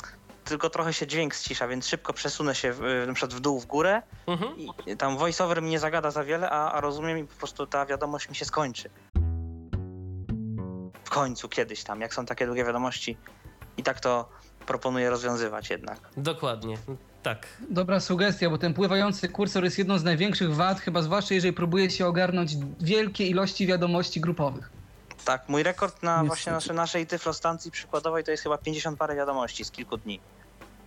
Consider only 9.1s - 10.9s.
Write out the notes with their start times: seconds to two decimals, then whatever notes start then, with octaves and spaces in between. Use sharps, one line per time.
9.16 E2
9.73 F#2
10.29 A2
10.58 F#2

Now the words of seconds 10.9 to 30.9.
W końcu, kiedyś tam, jak są takie długie wiadomości. I tak to proponuję rozwiązywać jednak. Dokładnie. Tak. Dobra sugestia, bo ten pływający kursor jest jedną z największych wad, chyba zwłaszcza jeżeli próbuje się ogarnąć wielkie ilości wiadomości grupowych. Tak, mój rekord na Niestety. właśnie naszej, naszej tyflostancji przykładowej to jest chyba 50 parę wiadomości z kilku dni.